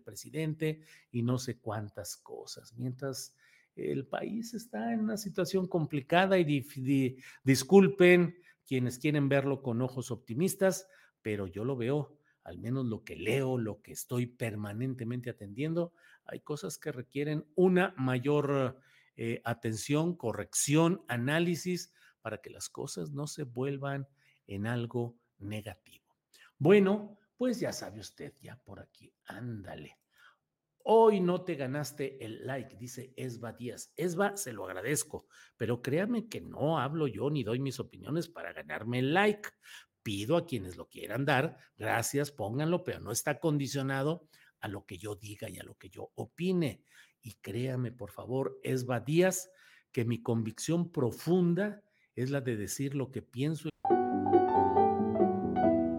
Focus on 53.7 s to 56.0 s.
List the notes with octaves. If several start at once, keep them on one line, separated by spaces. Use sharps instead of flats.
G5
B3 F#4 F#5
G2
G5
B3 F#4 F#5
A5
F#2 G4 G5
A3 G4 G5
A2
E5
G3 F#4 F#5
E2
F#5
B3 E4 E5